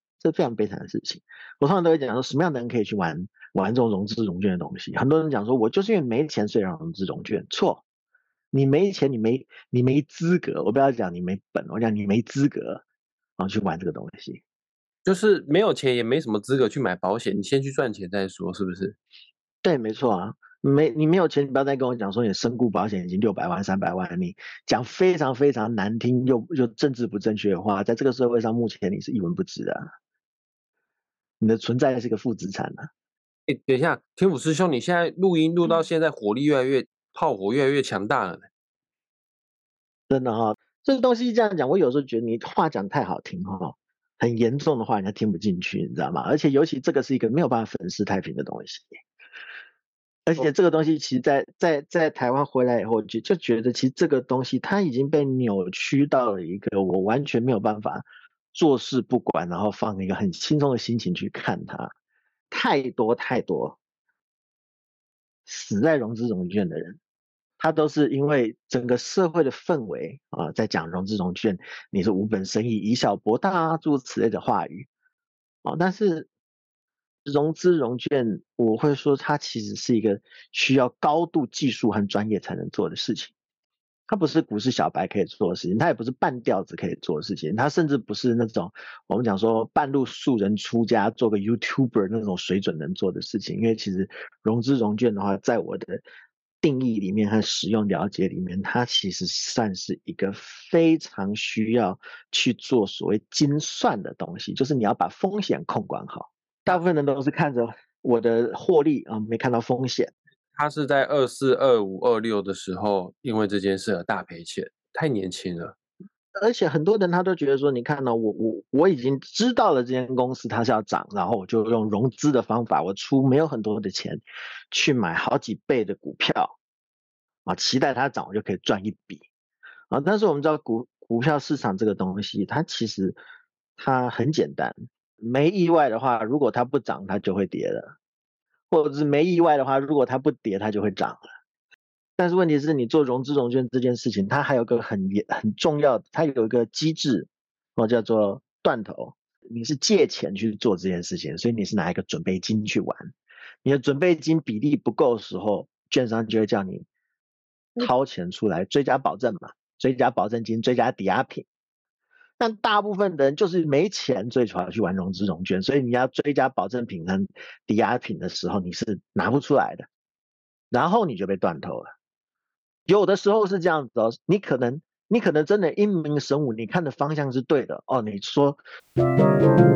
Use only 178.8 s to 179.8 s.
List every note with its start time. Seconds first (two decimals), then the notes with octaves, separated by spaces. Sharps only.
178.96 C3 F4 D5 E5
179.17 D3 G3 A#4 C#5 D#5
179.40 C#3 E4 G4 A4 C5
179.57 B2 D3 F3 G#3 F4 F5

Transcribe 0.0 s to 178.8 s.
这非常悲惨的事情。我通常都会讲说，什么样的人可以去玩玩这种融资融券的东西？很多人讲说，我就是因为没钱，所以让融资融券。错，你没钱，你没你没资格。我不要讲你没本，我讲你没资格啊去玩这个东西。就是没有钱，也没什么资格去买保险。你先去赚钱再说，是不是？对，没错啊。没你没有钱，你不要再跟我讲说你身故保险已经六百万、三百万，你讲非常非常难听又又政治不正确的话，在这个社会上，目前你是一文不值的，你的存在是个负资产啊！哎，等一下，天府师兄，你现在录音录到现在，火力越来越，炮火越来越强大了，真的哈，这个东西这样讲，我有时候觉得你话讲太好听哈，很严重的话人家听不进去，你知道吗？而且尤其这个是一个没有办法粉饰太平的东西。而且这个东西，其实，在在在台湾回来以后，就就觉得，其实这个东西它已经被扭曲到了一个我完全没有办法坐视不管，然后放一个很轻松的心情去看它。太多太多死在融资融券的人，他都是因为整个社会的氛围啊，在讲融资融券，你是无本生意，以小博大，诸如此类的话语啊，但是。融资融券，我会说它其实是一个需要高度技术和专业才能做的事情。它不是股市小白可以做的事情，它也不是半吊子可以做的事情，它甚至不是那种 我们讲说半路素人出家做个 YouTuber 那种水准能做的事情。因为其实融资融券的话，在我的定义里面和使用了解里面，它其实算是一个非常需要去做所谓精算的东西，就是你要把风险控管好。大部分人都是看着我的获利啊，没看到风险。他是在二四、二五、二六的时候，因为这件事而大赔钱，太年轻了。而且很多人他都觉得说，你看到我我我已经知道了这间公司它是要涨，然后我就用融资的方法，我出没有很多的钱去买好几倍的股票啊，期待它涨，我就可以赚一笔啊。但是我们知道股股票市场这个东西，它其实它很简单。没意外的话，如果它不涨，它就会跌了；或者是没意外的话，如果它不跌，它就会涨了。但是问题是你做融资融券这件事情，它还有个很很重要的，它有一个机制，哦，叫做断头。你是借钱去做这件事情，所以你是拿一个准备金去玩。你的准备金比例不够的时候，券商就会叫你掏钱出来追加保证嘛，追加保证金，追加抵押品。但大部分的人就是没钱，最主要去玩融资融券，所以你要追加保证品和抵押品的时候，你是拿不出来的，然后你就被断头了。有的时候是这样子哦，你可能你可能真的英明神武，你看的方向是对的哦，你说